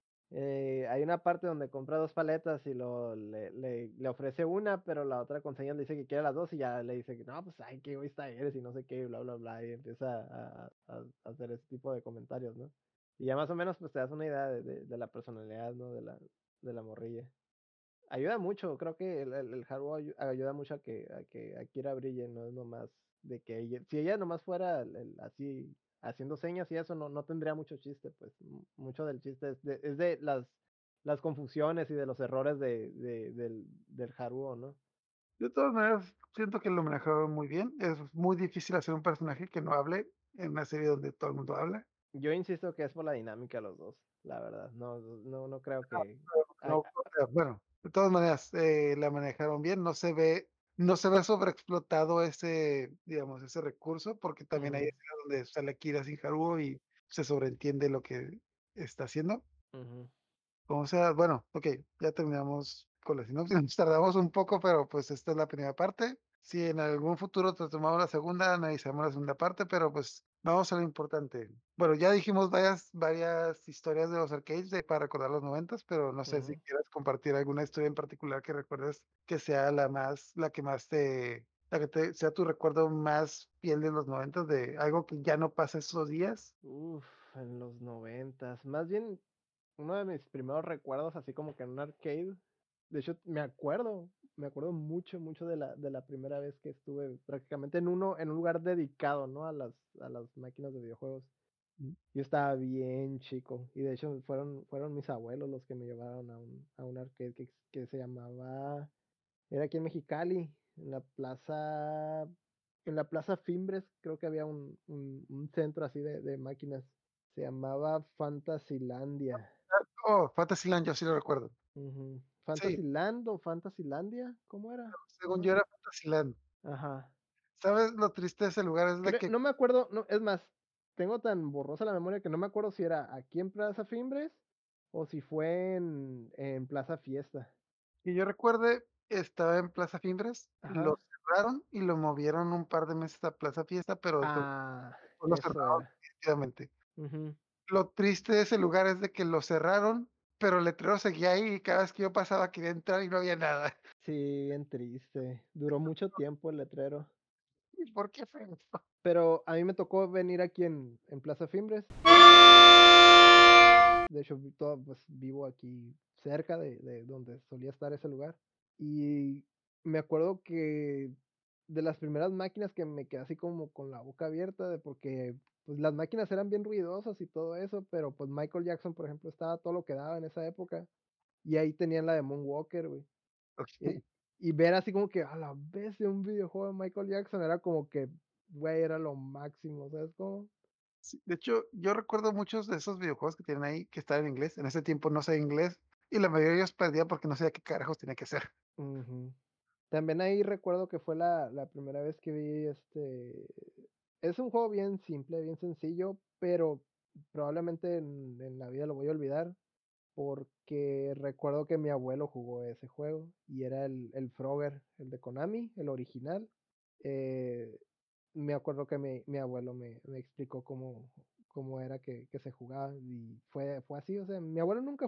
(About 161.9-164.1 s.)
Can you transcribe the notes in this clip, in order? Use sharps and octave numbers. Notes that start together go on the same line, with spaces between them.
F4 D6